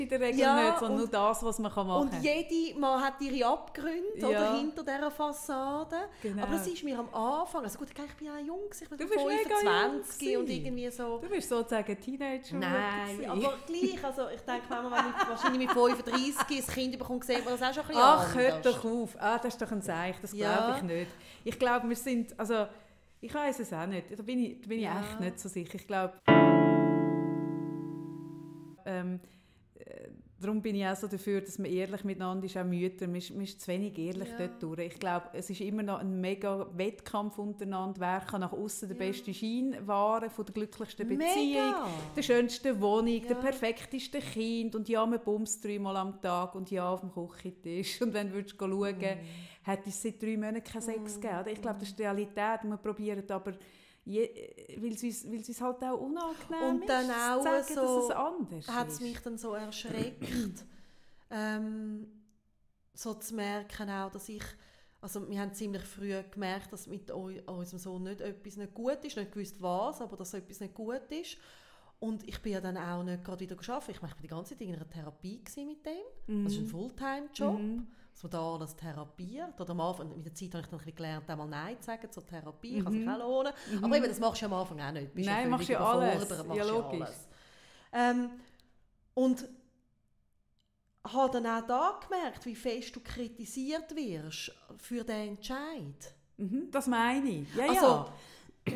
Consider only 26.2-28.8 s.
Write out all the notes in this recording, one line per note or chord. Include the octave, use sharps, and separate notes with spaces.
D3 F3 A3 C#4 E4